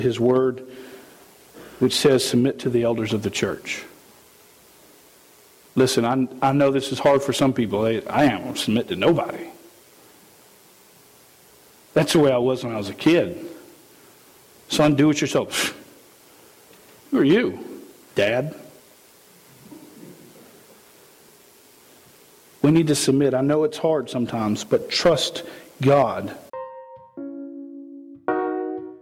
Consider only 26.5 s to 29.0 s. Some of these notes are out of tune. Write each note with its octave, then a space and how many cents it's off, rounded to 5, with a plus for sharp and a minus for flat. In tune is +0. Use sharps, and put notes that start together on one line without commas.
C5 +0 A#5 +0
C#4 +5 E4 +30
D#4 +5 F#4 +0 A#4 +20